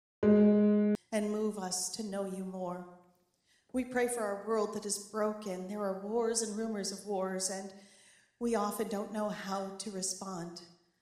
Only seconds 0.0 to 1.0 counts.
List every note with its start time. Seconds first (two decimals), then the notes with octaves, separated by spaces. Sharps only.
0.23 G#3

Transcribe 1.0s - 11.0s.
and move us to know you more. We pray for our world that is broken. There are wars and rumors of wars, and we often don't know how to respond.